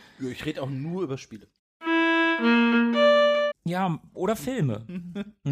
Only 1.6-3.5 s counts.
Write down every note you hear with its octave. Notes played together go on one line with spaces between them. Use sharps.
E4
A#3
D5